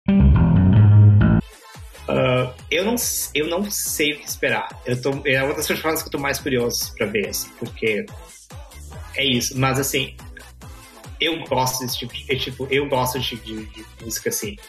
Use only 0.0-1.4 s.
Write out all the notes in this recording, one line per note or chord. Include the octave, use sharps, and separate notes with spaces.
G3
C#2
E1
F#2
G#2
A1